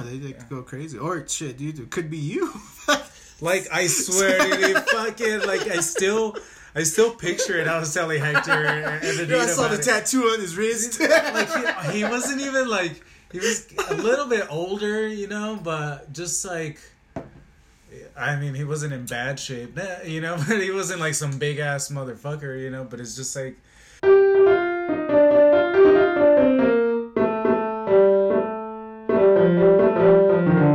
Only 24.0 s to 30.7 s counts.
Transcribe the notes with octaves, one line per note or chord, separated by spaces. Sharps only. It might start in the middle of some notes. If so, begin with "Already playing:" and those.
G4
G4
F4
D#4
D4
D4
F4
G4
D#4
F4
D4
C4
A#3
A3
A3
G3
A3
A3
G3
F3
G3
A3
F3
G3
F3
D#3
D3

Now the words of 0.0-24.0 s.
know. They, Yeah. go crazy. Or shit, dude, it could be you. like I swear, dude, fucking like I still, I still picture it. I was telling Hector and I saw the it. tattoo on his wrist. like he, he wasn't even like he was a little bit older, you know, but just like I mean, he wasn't in bad shape, you know, but he wasn't like some big ass motherfucker, you know. But it's just like